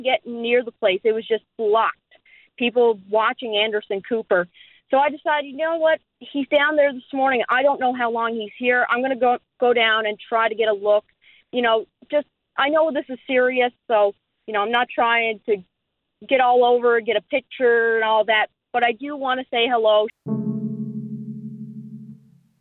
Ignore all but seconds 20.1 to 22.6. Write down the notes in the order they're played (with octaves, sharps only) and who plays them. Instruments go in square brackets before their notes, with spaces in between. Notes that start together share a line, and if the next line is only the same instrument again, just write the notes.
[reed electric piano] C#3 F3 G#3 A3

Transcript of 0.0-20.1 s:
get near the place. It was just blocked. People watching Anderson Cooper. So I decided, you know what? He's down there this morning. I don't know how long he's here. I'm going to go go down and try to get a look. You know, just I know this is serious, so you know I'm not trying to get all over, get a picture and all that. But I do want to say hello,